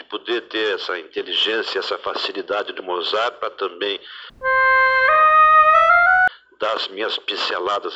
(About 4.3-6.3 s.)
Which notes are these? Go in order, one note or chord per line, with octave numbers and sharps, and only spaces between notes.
C5
D#5
E5
F5
F#5